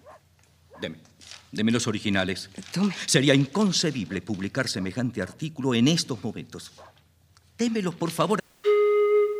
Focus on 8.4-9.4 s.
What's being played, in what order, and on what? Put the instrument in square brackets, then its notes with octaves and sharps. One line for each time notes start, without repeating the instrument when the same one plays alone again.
[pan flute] G#4